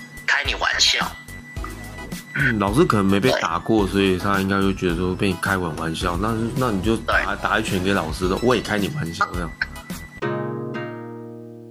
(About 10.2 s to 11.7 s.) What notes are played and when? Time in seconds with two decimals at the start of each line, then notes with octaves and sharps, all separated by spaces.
10.22 A#2 C#3 G#3 D#4
10.74 A#2 D#4 A#4 F5